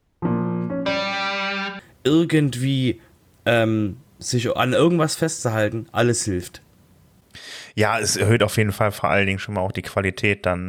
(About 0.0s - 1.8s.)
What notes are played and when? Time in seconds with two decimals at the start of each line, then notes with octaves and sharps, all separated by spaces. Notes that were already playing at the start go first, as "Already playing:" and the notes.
0.22 A#2 F3
0.70 C#4
0.86 G3 D5